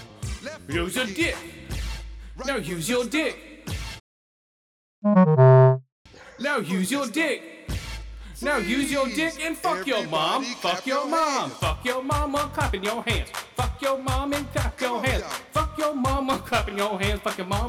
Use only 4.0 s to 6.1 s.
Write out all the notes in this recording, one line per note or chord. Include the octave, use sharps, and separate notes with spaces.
G#3
F#3
D#3
C3